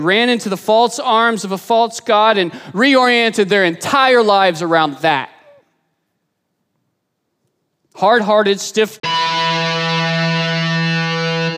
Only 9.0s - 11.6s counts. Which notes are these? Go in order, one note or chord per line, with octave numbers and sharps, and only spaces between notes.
E3 B5